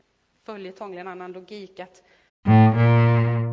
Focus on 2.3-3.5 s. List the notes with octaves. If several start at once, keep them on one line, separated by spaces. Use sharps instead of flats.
A2
A#2